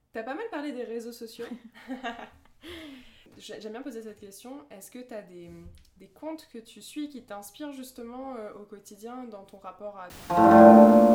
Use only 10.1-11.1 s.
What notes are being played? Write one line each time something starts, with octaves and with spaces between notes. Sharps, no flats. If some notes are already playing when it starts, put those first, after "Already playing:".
F3
A2
G2
A2
A#2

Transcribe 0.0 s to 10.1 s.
T'as pas mal parlé des réseaux sociaux. J'aime bien poser cette question. Est-ce que tu as des, des, comptes que tu suis qui t'inspirent justement euh, au quotidien dans ton rapport à